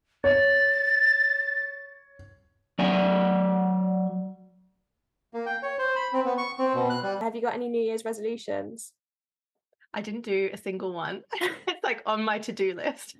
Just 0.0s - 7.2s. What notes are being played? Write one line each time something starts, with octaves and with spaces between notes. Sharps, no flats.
C#5 A6
F#3 D5 G#5
A#3
G5
C#5
C5
B5
C4
B3
C#6
C4
B2
F#6
G3